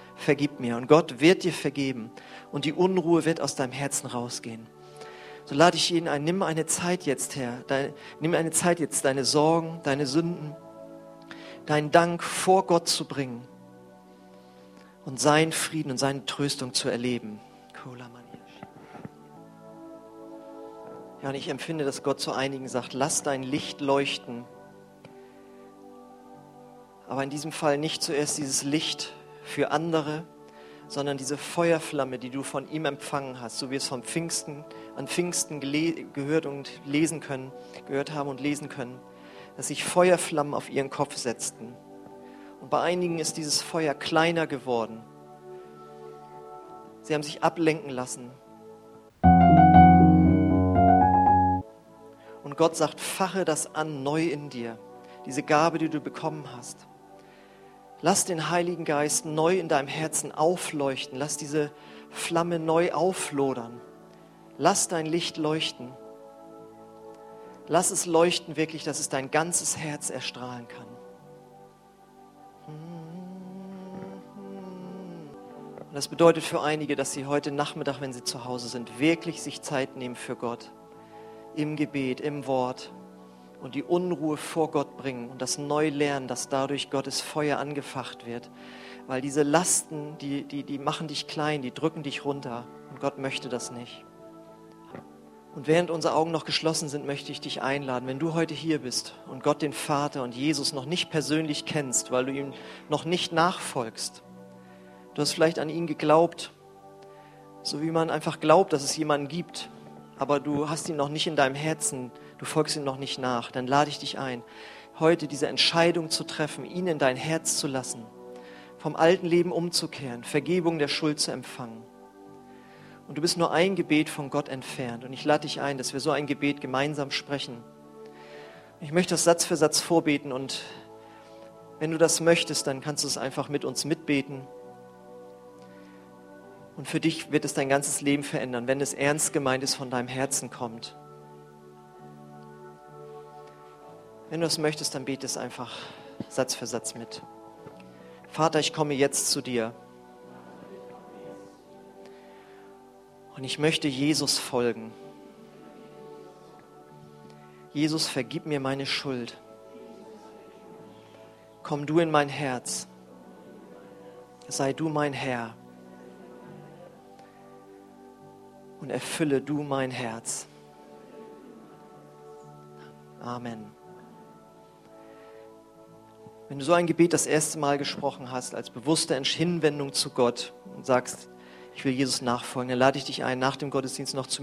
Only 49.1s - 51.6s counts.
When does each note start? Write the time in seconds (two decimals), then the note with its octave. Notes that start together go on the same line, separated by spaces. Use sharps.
49.24 F2 F#5
49.41 F5
49.49 D#3
49.57 F#5
49.74 F2 F#5
50.00 D#3
50.25 F#2
50.50 F#2
50.75 F#2 F5
50.88 F#5
51.01 F#2 G#5
51.13 G#5
51.26 F#2 G#5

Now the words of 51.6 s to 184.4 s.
und Gott sagt, fache das an neu in dir, diese Gabe, die du bekommen hast. Lass den Heiligen Geist neu in deinem Herzen aufleuchten. Lass diese Flamme neu auflodern. Lass dein Licht leuchten. Lass es leuchten wirklich, dass es dein ganzes Herz erstrahlen kann. Und das bedeutet für einige, dass sie heute Nachmittag, wenn sie zu Hause sind, wirklich sich Zeit nehmen für Gott im Gebet, im Wort und die Unruhe vor Gott bringen und das neu lernen, dass dadurch Gottes Feuer angefacht wird. Weil diese Lasten, die, die, die machen dich klein, die drücken dich runter und Gott möchte das nicht. Und während unsere Augen noch geschlossen sind, möchte ich dich einladen, wenn du heute hier bist und Gott den Vater und Jesus noch nicht persönlich kennst, weil du ihm noch nicht nachfolgst. Du hast vielleicht an ihn geglaubt, so wie man einfach glaubt, dass es jemanden gibt, aber du hast ihn noch nicht in deinem Herzen, du folgst ihm noch nicht nach, dann lade ich dich ein, heute diese Entscheidung zu treffen, ihn in dein Herz zu lassen, vom alten Leben umzukehren, Vergebung der Schuld zu empfangen. Und du bist nur ein Gebet von Gott entfernt. Und ich lade dich ein, dass wir so ein Gebet gemeinsam sprechen. Ich möchte das Satz für Satz vorbeten und wenn du das möchtest, dann kannst du es einfach mit uns mitbeten. Und für dich wird es dein ganzes Leben verändern, wenn es ernst gemeint ist, von deinem Herzen kommt. Wenn du es möchtest, dann bete es einfach Satz für Satz mit. Vater, ich komme jetzt zu dir. Und ich möchte Jesus folgen. Jesus, vergib mir meine Schuld. Komm du in mein Herz. Sei du mein Herr. Und erfülle du mein Herz. Amen. Wenn du so ein Gebet das erste Mal gesprochen hast, als bewusste Hinwendung zu Gott und sagst, ich will Jesus nachfolgen, dann lade ich dich ein, nach dem Gottesdienst noch zu